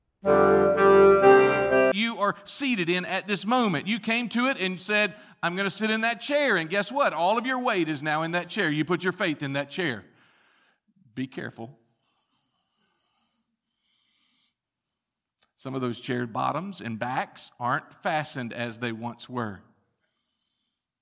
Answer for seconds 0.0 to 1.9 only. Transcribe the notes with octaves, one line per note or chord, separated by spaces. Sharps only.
F2 D3 G3
F2 D3 G3
D2 C3 G3 C4 G4
C3 G3 C4 G4